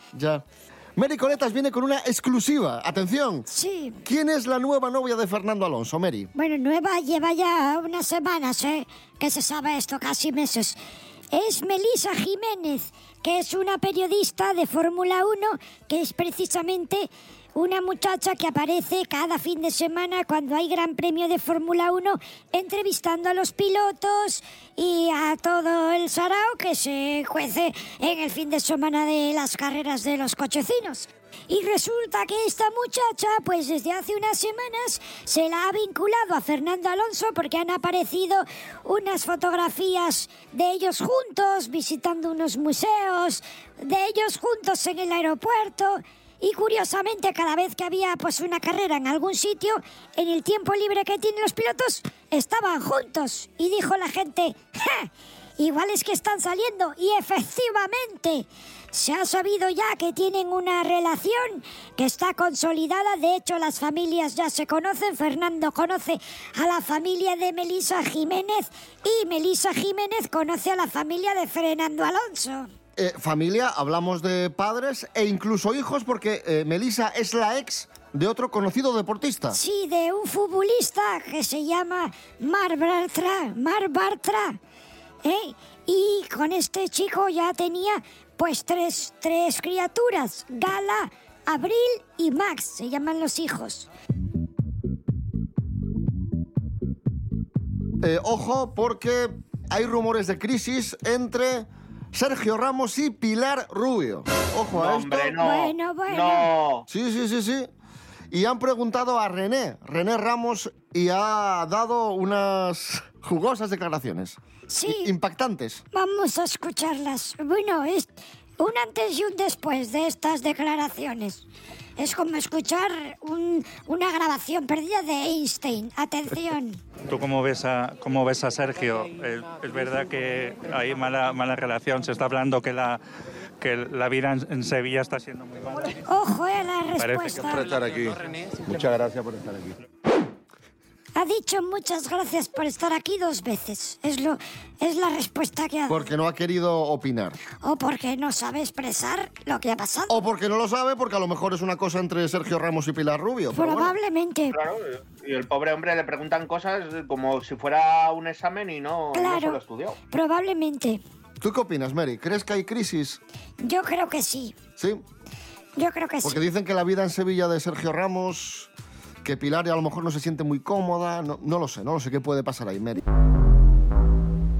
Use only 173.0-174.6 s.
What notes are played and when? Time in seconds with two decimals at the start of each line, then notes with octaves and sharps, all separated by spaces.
173.07 G#1
173.34 F1
173.91 A1